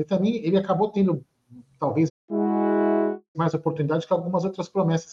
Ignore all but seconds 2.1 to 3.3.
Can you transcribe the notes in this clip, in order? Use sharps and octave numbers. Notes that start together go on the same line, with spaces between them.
G#3 E4 F#4